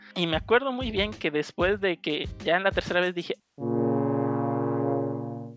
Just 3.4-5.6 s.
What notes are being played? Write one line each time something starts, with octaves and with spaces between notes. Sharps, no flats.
A#2 C#3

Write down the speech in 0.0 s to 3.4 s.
Y me acuerdo muy bien que después de que ya en la tercera vez dije,